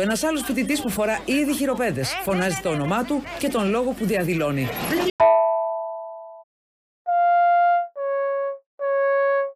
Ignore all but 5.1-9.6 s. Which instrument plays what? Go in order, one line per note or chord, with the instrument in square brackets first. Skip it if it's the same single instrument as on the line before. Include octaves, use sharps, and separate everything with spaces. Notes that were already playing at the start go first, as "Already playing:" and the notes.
[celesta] E5 A5 B5
[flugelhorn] F5
C#5
C#5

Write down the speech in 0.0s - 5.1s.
ένας άλλος φοιτητής που φορά ήδη χειροπέδες. Φωνάζει το όνομά του και τον λόγο που διαδηλώνει.